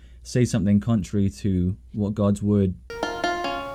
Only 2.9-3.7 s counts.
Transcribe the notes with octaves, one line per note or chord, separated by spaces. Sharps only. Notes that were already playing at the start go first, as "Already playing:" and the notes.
Already playing: A#4
F4
F4
C#4